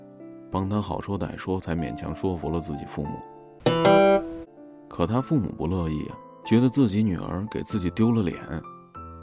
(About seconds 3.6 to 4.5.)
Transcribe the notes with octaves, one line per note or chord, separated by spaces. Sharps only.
E3
G3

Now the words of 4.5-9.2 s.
可他父母不乐意啊，觉得自己女儿给自己丢了脸。